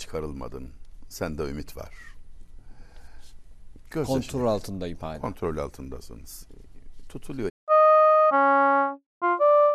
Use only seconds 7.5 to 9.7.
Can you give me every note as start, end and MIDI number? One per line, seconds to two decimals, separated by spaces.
7.70 8.27 75
8.32 8.89 61
9.22 9.34 65
9.40 9.72 74